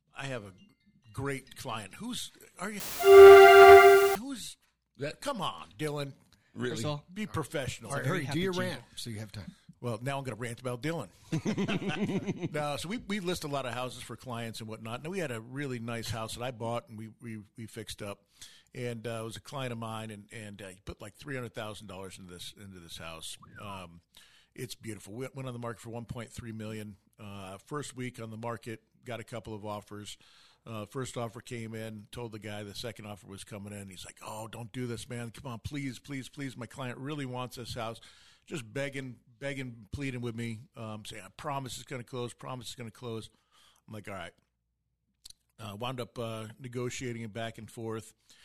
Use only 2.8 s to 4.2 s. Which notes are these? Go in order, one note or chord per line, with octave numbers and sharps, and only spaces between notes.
G4 F5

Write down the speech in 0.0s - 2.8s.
I have a great client. Who's are you?